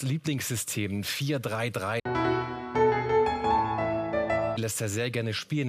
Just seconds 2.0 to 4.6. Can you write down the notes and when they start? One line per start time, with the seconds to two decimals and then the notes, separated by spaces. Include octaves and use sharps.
2.05 B2 F#4
2.15 E4
2.24 F#4
2.74 B2 A4
2.92 G#4
3.09 A4
3.26 G#5
3.44 A2 G#5
3.50 A5
3.58 G#5
3.78 E3 E5
4.12 A2 D5
4.30 E5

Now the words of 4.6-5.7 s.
lässt er sehr gerne spielen.